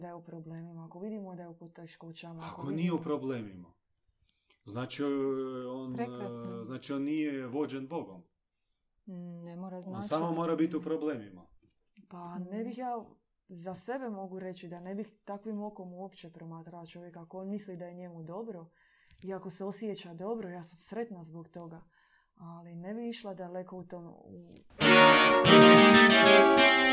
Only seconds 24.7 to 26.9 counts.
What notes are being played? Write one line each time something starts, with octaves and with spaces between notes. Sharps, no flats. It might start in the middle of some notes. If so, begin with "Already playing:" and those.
D#3 A#3 D4 F#4 A#4 C#5
E3 G3 A#3 D#4 G4
F3
G#3
A3
G3 C#4 E4 G4
G#3
C4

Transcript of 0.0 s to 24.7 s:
da je u problemima, ako vidimo da je u poteškoćama, Ako vidimo- nije u problemima, znači on, Prekrasno. e, znači on nije vođen Bogom. Mm, Ne mora On značiti. samo mora biti u problemima. Pa ne bih ja za sebe mogu reći da ne bih takvim okom uopće promatrala čovjeka. Ako on misli da je njemu dobro i ako se osjeća dobro, ja sam sretna zbog toga. Ali ne bi išla daleko u to, u